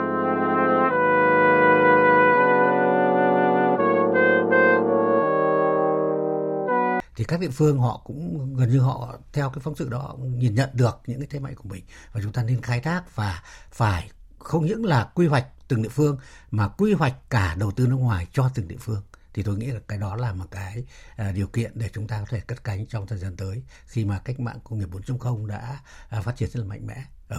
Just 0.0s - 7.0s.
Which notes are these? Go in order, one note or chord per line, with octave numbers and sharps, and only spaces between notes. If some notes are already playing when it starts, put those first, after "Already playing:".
Already playing: G#2 F3 A3 C4
G#2 D#3 F#3 A#3 B4
C#3 F#3 B3 D4
A2 F#3 A#3 D4 C#5
C5
C5
C#5
D#3 G3 C4
F#3 B3 D4 B4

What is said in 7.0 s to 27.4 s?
Thì các địa phương họ cũng, gần như họ, theo cái phóng sự đó nhìn nhận được những cái thế mạnh của mình. Và chúng ta nên khai thác và phải không những là quy hoạch từng địa phương mà quy hoạch cả đầu tư nước ngoài cho từng địa phương thì tôi nghĩ là cái đó là một cái à, điều kiện để chúng ta có thể cất cánh trong thời gian tới khi mà cách mạng công nghiệp 4.0 đã à, phát triển rất là mạnh mẽ ở